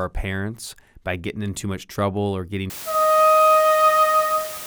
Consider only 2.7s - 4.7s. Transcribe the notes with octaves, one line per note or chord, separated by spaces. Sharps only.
D#5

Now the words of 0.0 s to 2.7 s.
our parents by getting in too much trouble or getting